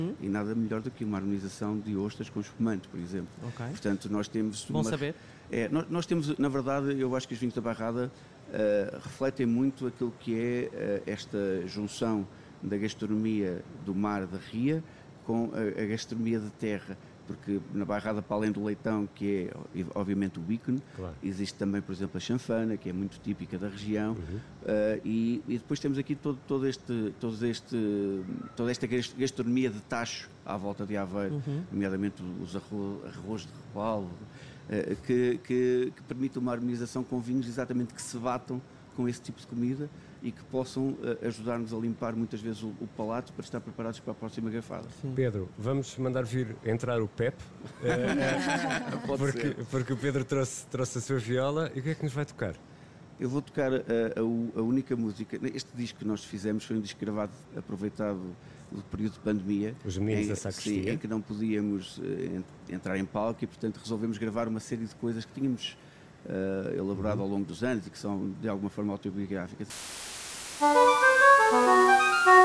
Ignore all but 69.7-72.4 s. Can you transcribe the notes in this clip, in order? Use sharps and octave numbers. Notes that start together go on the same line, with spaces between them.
D4
B4
D6
C5
C#5
A4
B3
F#4
G5
D#6
F6
F#4